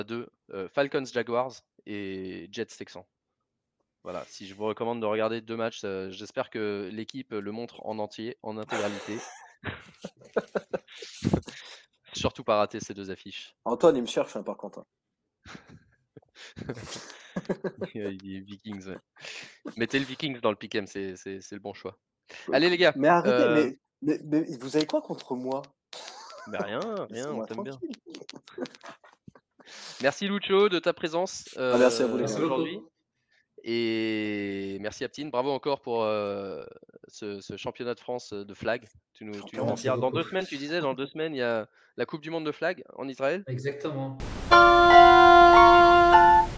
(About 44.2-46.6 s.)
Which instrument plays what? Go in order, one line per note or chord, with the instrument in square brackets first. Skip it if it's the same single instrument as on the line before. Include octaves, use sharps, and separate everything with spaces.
[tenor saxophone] F4 [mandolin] D5 C6 F6
[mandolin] F5 F#5 B5
A#5 C6 C#6
A5 F#6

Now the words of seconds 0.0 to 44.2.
a deux Falcons Jaguars et Jets Texans. Voilà, si je vous recommande de regarder deux matchs, euh, j'espère que l'équipe le montre en entier, en intégralité. Surtout pas rater ces deux affiches. Antoine, il me cherche hein, par contre. Hein. il est Vikings. Mettez le Vikings dans le pick'em, c'est le bon choix. Allez les gars. Mais arrêtez, euh, mais, vous avez quoi contre moi? Mais Rien, rien, on t'aime bien. Merci Lucho de ta présence ah, merci à vous euh, aujourd'hui. Et merci Aptine, bravo encore pour euh, ce, championnat de France de flag. Tu nous, tu dans deux semaines, tu disais, dans deux semaines, il y a la Coupe du Monde de flag en Israël. Exactement,